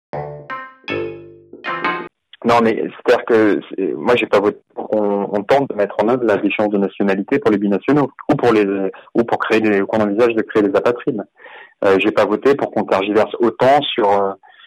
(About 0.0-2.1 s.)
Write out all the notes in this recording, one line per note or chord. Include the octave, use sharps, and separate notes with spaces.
D2
C4
G1 A4 G#5
E3 C4 F4 D#5
F3 D#4 F#4 G#4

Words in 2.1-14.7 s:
non, mais c'est-à-dire que moi, j'ai pas voté pour qu'on tente de mettre en œuvre la déchéance de nationalité pour les binationaux ou pour les ou pour créer des qu'on envisage de créer des apatrides. Euh, j'ai pas voté pour qu'on tergiverse autant sur euh,